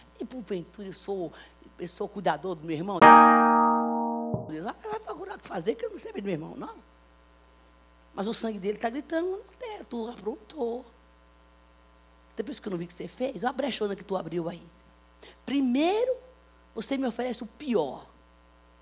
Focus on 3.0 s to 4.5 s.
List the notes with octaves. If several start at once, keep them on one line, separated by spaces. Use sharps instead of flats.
A#3 D#4 D#5 G5 G#5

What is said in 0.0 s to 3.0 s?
E porventura eu sou, eu sou cuidador do meu irmão?